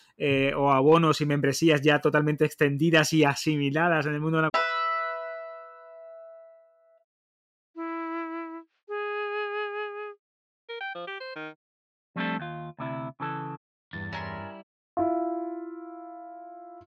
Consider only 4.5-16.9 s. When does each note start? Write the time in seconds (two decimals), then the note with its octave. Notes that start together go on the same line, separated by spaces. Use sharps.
4.54 B4 E5
7.75 E4
8.88 G#4
10.69 A#4
10.81 G5
10.95 F3
11.07 G4
11.20 C5
11.36 D#3
12.16 F3 G3 A3 C4 D4 A4
12.40 D#2 F4
12.79 D2 C3 E4
13.20 C#3 E3 A4
13.93 E2 G2 A6
14.13 G3 C#4 E4 A#4 C6
14.97 E4 F4